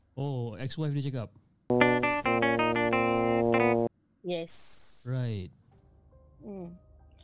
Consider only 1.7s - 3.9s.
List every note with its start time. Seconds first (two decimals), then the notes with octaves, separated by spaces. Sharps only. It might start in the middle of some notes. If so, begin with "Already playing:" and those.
Already playing: B2
1.81 D4
2.03 D4
2.26 A#2 C4
2.42 C#4
2.59 D#4
2.76 D4
2.93 C4
3.54 C4
3.60 B3